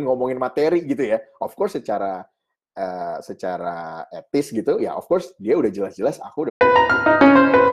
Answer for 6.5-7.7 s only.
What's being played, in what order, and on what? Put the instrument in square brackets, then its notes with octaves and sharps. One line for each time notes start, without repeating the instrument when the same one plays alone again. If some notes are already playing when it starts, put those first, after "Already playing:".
[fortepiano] B4
A#5
F6
D#4
C#4
C5
B4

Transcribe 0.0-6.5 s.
ngomongin materi gitu ya. Of course secara eh, secara etis gitu ya of course dia udah jelas-jelas aku